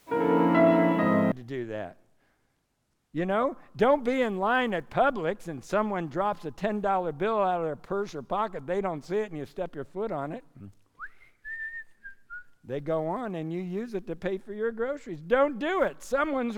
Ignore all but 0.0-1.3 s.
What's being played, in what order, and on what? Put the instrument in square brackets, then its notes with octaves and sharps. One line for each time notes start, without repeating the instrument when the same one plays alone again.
[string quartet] D3 F3 A#3 C#4 E4 [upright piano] A#4
[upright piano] A4
A#4
E5
[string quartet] G#2 F3 G#3 C4 [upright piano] D#5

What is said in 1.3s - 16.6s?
to do that. You know, don't be in line at Publix and someone drops a $10 bill out of their purse or pocket. They don't see it and you step your foot on it. They go on and you use it to pay for your groceries. Don't do it. Someone's